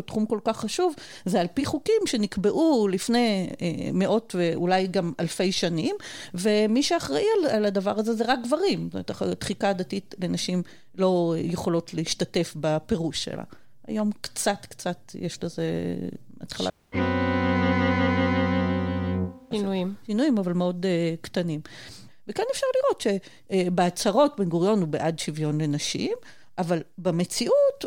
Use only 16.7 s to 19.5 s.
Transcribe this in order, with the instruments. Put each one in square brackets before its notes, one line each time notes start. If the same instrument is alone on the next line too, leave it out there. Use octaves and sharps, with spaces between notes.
[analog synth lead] F#2 [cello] B3 C4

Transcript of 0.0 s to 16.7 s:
תחום כל כך חשוב, זה על פי חוקים שנקבעו לפני אה, מאות ואולי גם אלפי שנים, ומי שאחראי על, על הדבר הזה זה רק גברים, זאת אומרת, דחיקה דתית לנשים לא יכולות להשתתף בפירוש שלה. היום קצת, קצת יש לזה התחלה